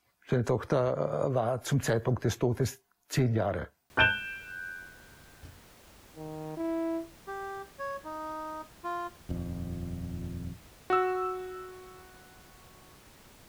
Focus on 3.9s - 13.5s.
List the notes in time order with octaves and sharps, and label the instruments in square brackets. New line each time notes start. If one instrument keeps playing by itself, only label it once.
[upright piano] F#6 G6 D7 E7 G7
[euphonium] D#3
E4
[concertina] G4
C#5
D#4
F4
[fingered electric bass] D#1 F2
[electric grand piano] F#4 E6